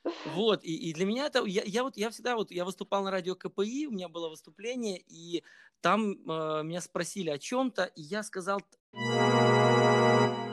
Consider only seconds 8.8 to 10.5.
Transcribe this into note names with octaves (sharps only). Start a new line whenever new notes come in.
B2 G#3 A#3 B5